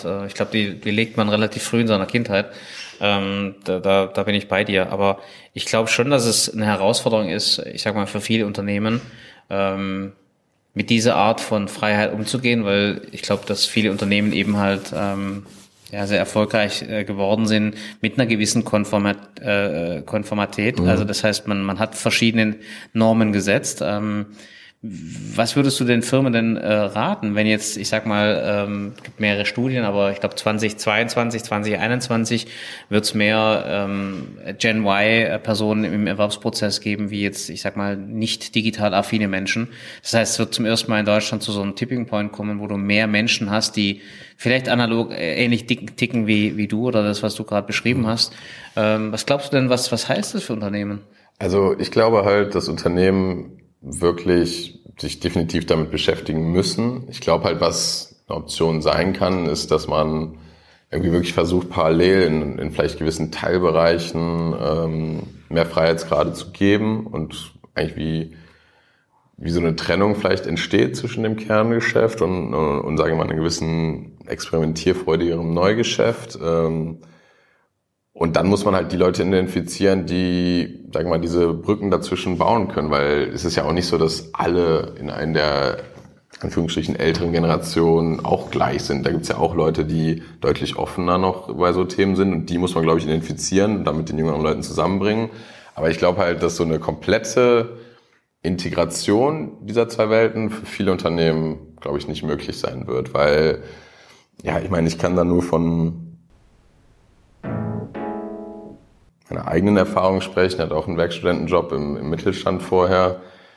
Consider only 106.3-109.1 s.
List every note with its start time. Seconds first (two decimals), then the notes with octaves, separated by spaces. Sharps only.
107.44 F2 A2 C#3 E3 G#3 A3
107.94 G#3 A3 C#4 E4 F#4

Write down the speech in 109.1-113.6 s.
meiner eigenen Erfahrung sprechen, hat auch einen Werkstudentenjob im, im Mittelstand vorher.